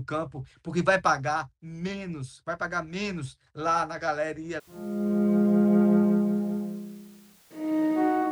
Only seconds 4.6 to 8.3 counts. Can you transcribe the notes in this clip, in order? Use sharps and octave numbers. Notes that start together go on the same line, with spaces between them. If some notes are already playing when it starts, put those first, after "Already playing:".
F3 G#3
D#4
F#4